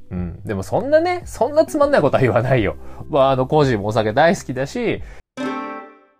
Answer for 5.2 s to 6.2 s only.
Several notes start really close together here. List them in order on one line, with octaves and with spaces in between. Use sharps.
C4 D4 A3 G4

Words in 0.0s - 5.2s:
うん。でもそんなね、そんなつまんないことは言わないよ。まあ、あの、コージーもお酒大好きだし、